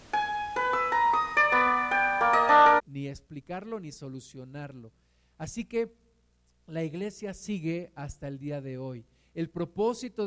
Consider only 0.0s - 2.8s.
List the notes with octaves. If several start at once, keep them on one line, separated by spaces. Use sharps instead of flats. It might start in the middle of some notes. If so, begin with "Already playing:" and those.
G#5
B4
E6
A#5
D#6
D5
B3
G5
A#3
D#5
D4
A#4